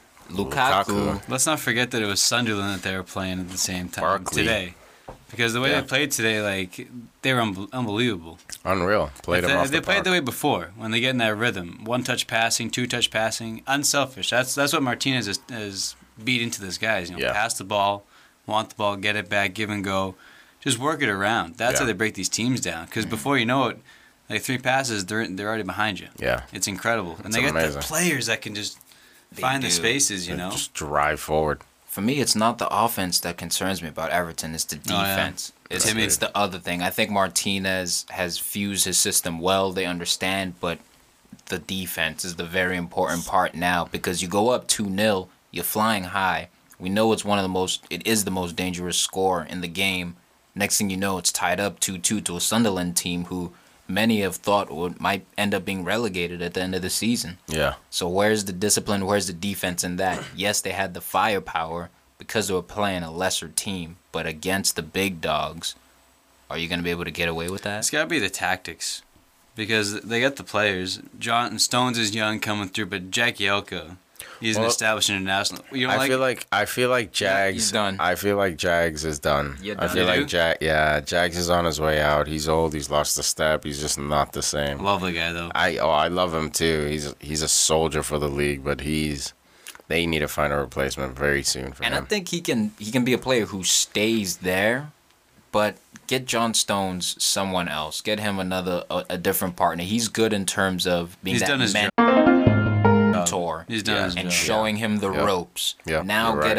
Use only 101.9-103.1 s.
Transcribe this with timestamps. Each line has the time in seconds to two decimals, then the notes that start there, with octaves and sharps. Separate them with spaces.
101.98 A#3
102.08 C4
102.17 D#4
102.26 C4 F4
102.46 G#2
102.65 G#2
102.85 G#3 A#4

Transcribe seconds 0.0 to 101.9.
Lukaku. Lukaku. Let's not forget that it was Sunderland that they were playing at the same time Barkley. today. Because the way Yeah. they played today, like they were unbe- unbelievable. Unreal. Played If him they, off if they the played park. the way before when they get in that rhythm, one touch passing, two touch passing, unselfish. That's that's what Martinez has, has beat into this guys. You know, Yeah. pass the ball, want the ball, get it back, give and go, just work it around. That's how they break these teams down. Because mm-hmm. before you know it, like three passes, they're they're already behind you. Yeah. It's incredible, and It's they get amazing. the players that can just They find the spaces. You know, Just drive forward. For me, it's not the offense that concerns me about Everton. It's the Oh, yeah. defense. It's, it's the other thing. I think Martinez has fused his system well. They understand, but the defense is the very important part now because you go up 2 0, you're flying high. We know it's one of the most, it is the most dangerous score in the game. Next thing you know, it's tied up 2 2 to a Sunderland team who many have thought would might end up being relegated at the end of the season. Yeah. So where's the discipline? Where's the defense in that? Yes, they had the firepower because they were playing a lesser team, but against the big dogs, are you going to be able to get away with that? It's got to be the tactics because they got the players. John Stones is young coming through, but Jagielka, he's an Well, established international. You know, I like, feel like I feel like Jags. he's done. I feel like Jags is done. You're I done. feel You do? like Jag. Yeah, Jags is on his way out. He's old. He's lost the step. He's just not the same. lovely guy though. I oh I love him too. He's he's a soldier for the league, but he's they need to find a replacement very soon for And I think he can he can be a player who stays there, but get John Stones someone else. Get him another a, a different partner. He's good in terms of being He's that done his job.